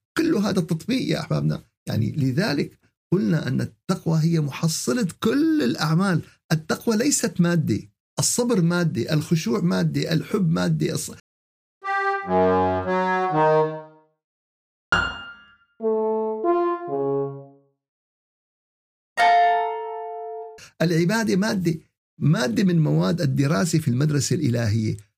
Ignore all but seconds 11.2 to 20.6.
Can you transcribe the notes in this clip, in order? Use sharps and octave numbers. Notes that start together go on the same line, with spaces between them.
G4
F#2
F#3
D#3
F6
A3
F4
C#3
A4 F5 A#5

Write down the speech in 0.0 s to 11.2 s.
كل هذا التطبيق يا أحبابنا. يعني لذلك قلنا أن التقوى هي محصلة كل الأعمال. التقوى ليست مادة الصبر مادة الخشوع مادة الحب مادة